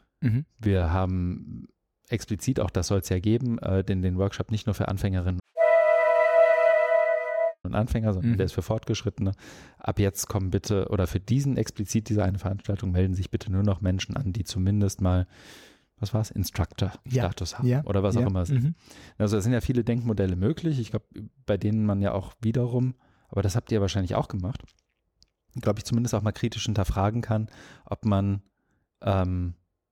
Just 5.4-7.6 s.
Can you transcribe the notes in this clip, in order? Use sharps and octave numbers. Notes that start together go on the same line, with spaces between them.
B4 D#5 E5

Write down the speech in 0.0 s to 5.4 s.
mhm. wir haben explizit, auch das soll es ja geben, äh, den, den Workshop nicht nur für Anfängerinnen